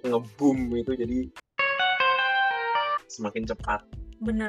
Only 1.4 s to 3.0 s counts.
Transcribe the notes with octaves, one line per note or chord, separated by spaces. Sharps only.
C#5
F#5
C5
G5
A#4
D5